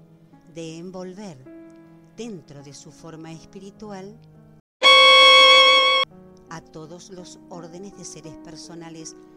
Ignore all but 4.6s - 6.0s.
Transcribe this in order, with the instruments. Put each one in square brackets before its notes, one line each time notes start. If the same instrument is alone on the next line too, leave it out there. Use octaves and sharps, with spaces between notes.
[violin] C5 C#6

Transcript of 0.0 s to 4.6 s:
de envolver dentro de su forma espiritual